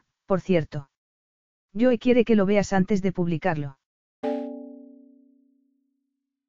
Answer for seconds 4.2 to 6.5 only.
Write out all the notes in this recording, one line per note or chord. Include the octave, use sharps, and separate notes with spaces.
B3 C#4 A4 D5 G5 G#5